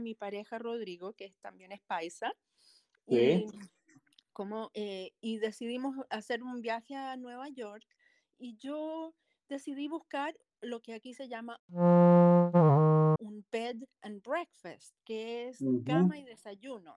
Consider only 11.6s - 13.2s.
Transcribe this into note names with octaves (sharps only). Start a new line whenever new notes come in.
F3
F3
D#3
C#3
D#3